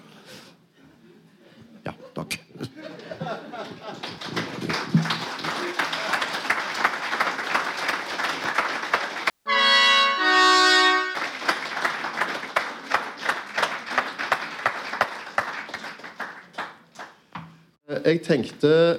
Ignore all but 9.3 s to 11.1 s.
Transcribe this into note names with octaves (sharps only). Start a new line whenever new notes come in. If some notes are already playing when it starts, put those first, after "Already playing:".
A3 B3 C#5 B5 C#6
D#4 F#4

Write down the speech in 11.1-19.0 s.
Jeg tenkte,